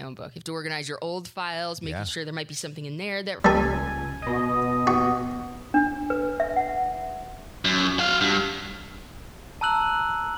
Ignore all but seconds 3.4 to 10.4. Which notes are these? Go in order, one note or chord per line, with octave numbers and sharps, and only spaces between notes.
C#2 G3 A4 G#5
B2 D#5
F#4
D4
B4
E5
F#5
F#2
F#4 F5
G2
A5 A#5 E6 F#6 F#7